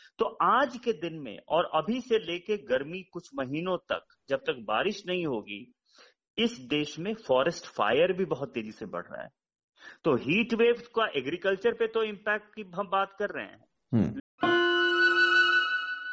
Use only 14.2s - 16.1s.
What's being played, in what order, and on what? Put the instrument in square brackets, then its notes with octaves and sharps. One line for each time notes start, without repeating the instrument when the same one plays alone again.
[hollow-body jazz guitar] F4 [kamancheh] E6 F#6